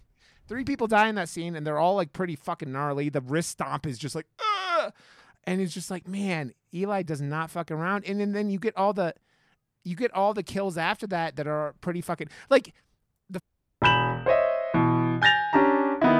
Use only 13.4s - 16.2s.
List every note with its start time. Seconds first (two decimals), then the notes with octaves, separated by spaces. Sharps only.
13.82 E1 G#5 B5 G6 E7 F#7
14.26 C5 C#5 D#5 E5
14.74 B2 E3
15.22 G#5 G6 A6 A#6 F7
15.53 C#4 D4 G4 A5 A#5
16.01 D#3 B3 D#4 E4